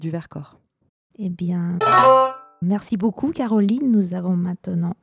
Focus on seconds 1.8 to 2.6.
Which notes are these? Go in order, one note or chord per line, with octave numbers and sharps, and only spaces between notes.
A4
A#3
F#4
B3
C4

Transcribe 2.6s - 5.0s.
merci beaucoup Caroline. Nous avons maintenant